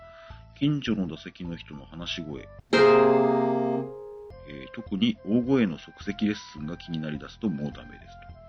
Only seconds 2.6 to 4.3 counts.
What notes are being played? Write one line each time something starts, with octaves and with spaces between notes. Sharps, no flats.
C3 A#3 G#4 A#4 C5